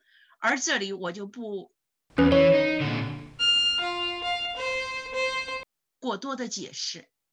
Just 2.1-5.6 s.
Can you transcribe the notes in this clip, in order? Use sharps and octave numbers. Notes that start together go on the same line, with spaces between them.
E2 C#4 B4
E3 C#5
D#4
A#2 D3
F6
F4
F5
C5
C5